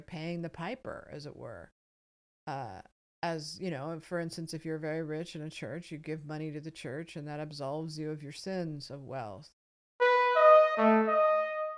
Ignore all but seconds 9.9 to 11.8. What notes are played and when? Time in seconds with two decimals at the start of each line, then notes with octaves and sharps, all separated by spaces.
10.01 B4
10.36 D#5
10.77 A3
11.08 D#5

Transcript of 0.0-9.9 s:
paying the piper, as it were. Uh, as you know for instance if you're very rich in a church you give money to the church and that absolves you of your sins of wealth